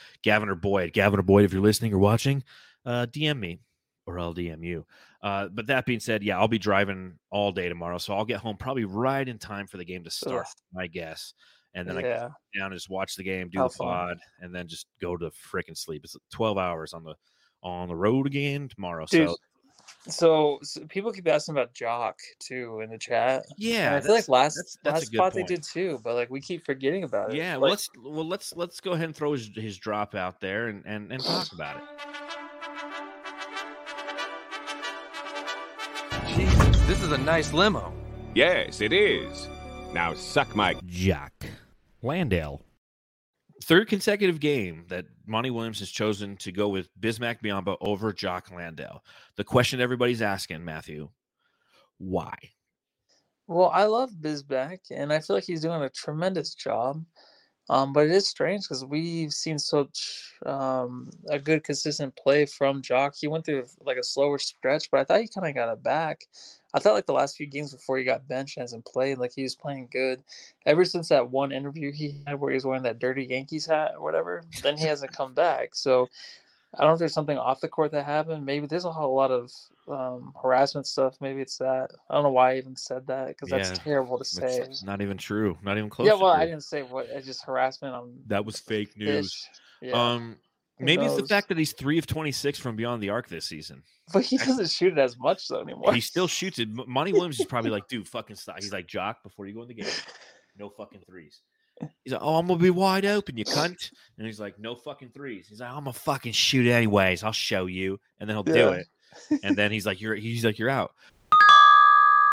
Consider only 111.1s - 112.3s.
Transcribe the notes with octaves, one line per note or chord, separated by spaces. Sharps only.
D#6
G#6
D6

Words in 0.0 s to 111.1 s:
Gavin or Boyd. Gavin or Boyd, if you're listening or watching, uh, DM me or I'll DM you. Uh, but that being said, yeah, I'll be driving all day tomorrow, so I'll get home probably right in time for the game to start. Ugh. My guess, and then I yeah, can sit down and just watch the game, do How the fun. pod, and then just go to freaking sleep. It's 12 hours on the on the road again tomorrow. dude. So So, so people keep asking about Jock too in the chat. yeah, and I feel like last that's- that's last spot point. they did too, but like we keep forgetting about it. Yeah, Like, well, let's well let's let's go ahead and throw his, his drop out there and, and and talk about it. Jesus, this is a nice limo. Yes, it is. Now suck my. Jock Landale. Third consecutive game that Monty Williams has chosen to go with Bismack Biyombo over Jock Landale. The question everybody's asking, Matthew, why? Well, I love Bizback, and I feel like he's doing a tremendous job. Um, but it is strange because we've seen such um, a good, consistent play from Jock. He went through like a slower stretch, but I thought he kind of got it back. I thought like the last few games before he got benched and hasn't played, like he was playing good. Ever since that one interview he had where he was wearing that dirty Yankees hat or whatever, then he hasn't come back. So I don't know if there's something off the court that happened. Maybe there's a whole lot of um, harassment stuff. Maybe it's that. I don't know why I even said that because that's terrible to say. It's not even true. Not even close. Yeah, well. I didn't say what. It's just harassment on that was fake news. Yeah. Um, Maybe it's the fact that he's three of twenty six from beyond the arc this season. but he doesn't shoot it as much though anymore. He still shoots it. Monty Williams is probably like, dude, fucking stop. He's like, Jock, before you go in the game, no fucking threes. He's like, oh, I'm gonna be wide open, you cunt. And he's like, no fucking threes. He's like, I'm gonna fucking shoot anyways. I'll show you, and then he'll do it. And then he's like, you're he's like, you're out.